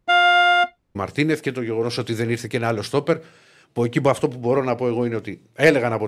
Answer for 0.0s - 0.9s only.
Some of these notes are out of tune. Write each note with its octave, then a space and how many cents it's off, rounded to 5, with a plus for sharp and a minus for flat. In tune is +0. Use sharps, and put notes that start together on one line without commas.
F4 +35 F5 +15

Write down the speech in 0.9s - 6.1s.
Μαρτίνεθ και το γεγονός ότι δεν ήρθε και ένα άλλο στόπερ. Που εκεί που αυτό που μπορώ να πω εγώ είναι ότι έλεγαν από